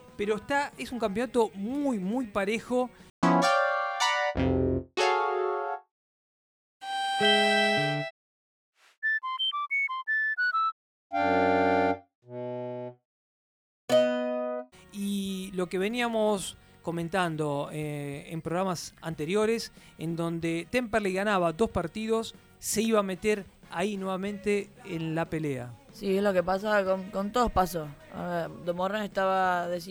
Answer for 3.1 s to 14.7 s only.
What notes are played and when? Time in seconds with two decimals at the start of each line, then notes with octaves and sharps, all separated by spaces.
3.23 F3 B3 C#4 E4
3.42 C#5 D5 F5 G5
4.00 D5 F#5 A#5 B5
4.35 B1 F2 C3
4.97 F#4 G#4 A4 C#5 F5
6.85 G5
7.21 G#3 G#4 E5 G6 G7
7.77 D3
9.03 A6
9.23 C6
9.39 G7
9.53 D6
9.71 C#7
9.89 C6
10.07 A6
10.38 F#6
10.53 E6
11.13 F#2 D4 F5 G5
12.25 B2
13.90 B3 D#5